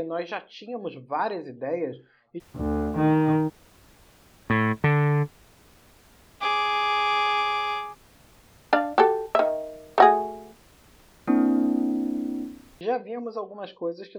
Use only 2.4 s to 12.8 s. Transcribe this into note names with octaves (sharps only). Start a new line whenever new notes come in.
D2
D#3
A2
D3
G#4 D6
D4 D5 F5
F#4 G4 A4
D#3 E5
A3 F#4 G#4
A#3 C4 D4 E4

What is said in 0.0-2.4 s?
nós já tínhamos várias ideias e